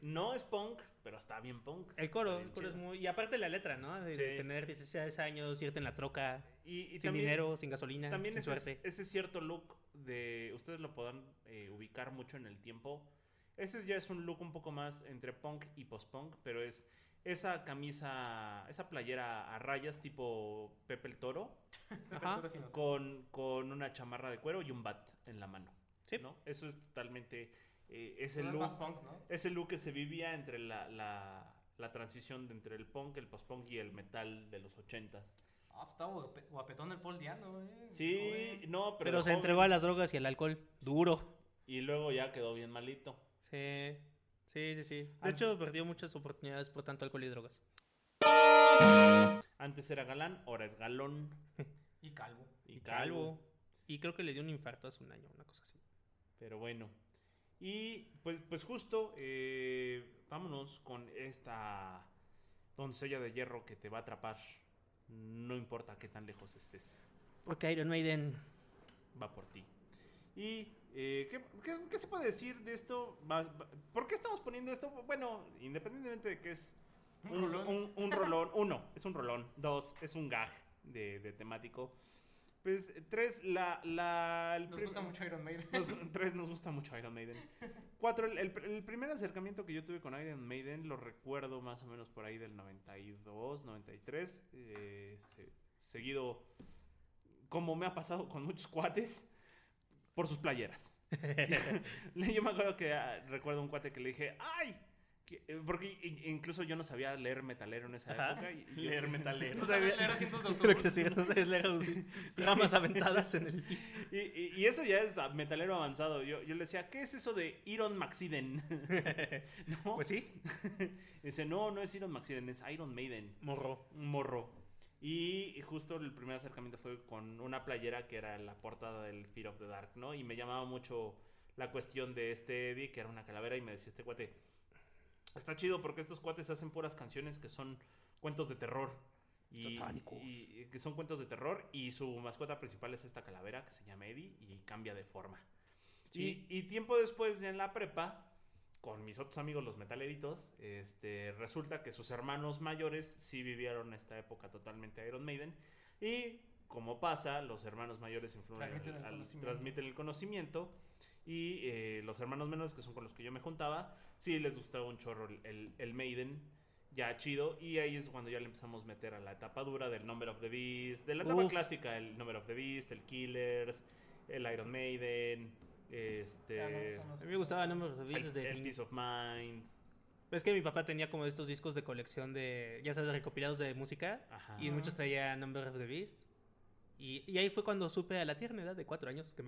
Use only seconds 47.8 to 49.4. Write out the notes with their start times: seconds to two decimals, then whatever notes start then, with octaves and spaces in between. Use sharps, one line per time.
48.22 A#4 D5 D#5 A5
48.80 E2 G#2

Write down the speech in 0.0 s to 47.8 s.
No es punk, pero está bien punk. El coro, el coro es muy... Y aparte la letra, ¿no? De, tener 16 años, irte en la troca, Y, y sin también, dinero, sin gasolina, también sin ese, suerte. ese cierto look de. Ustedes lo podrán eh, ubicar mucho en el tiempo. Ese ya es un look un poco más entre punk y post-punk, pero es esa camisa, esa playera a rayas tipo Pepe el Toro, Ajá. Con, con una chamarra de cuero y un bat en la mano. Sí. ¿no? Eso es totalmente. Eh, ese No look. punk, ¿no? Ese look que se vivía entre la, la, la transición de entre el punk, el post-punk y el metal de los ochentas. Ah, pues estaba guape- guapetón el Paul Diano, eh. Sí, Joven. no, pero, Pero, se joven. entregó a las drogas y al alcohol. Duro. Y luego ya quedó bien malito. Sí. Sí, sí, sí. De Ah. hecho, perdió muchas oportunidades por tanto alcohol y drogas.